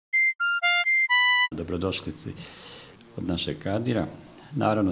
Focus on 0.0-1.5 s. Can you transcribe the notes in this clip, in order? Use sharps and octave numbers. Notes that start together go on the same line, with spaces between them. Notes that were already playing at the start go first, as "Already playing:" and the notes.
C7
F6
F5
C7
B5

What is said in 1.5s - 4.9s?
dobrodošlici od naše kadira. Naravno,